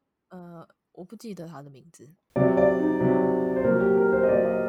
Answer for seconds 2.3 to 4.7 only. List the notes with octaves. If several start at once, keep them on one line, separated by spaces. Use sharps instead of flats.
C3 F#3 D5
D5
D#4
C3 F#3
C5
A#2 F#3 A#4
G4
A#4
C5
D#5
A#2 F#3 D5
D#5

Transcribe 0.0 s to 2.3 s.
呃，我不记得他的名字，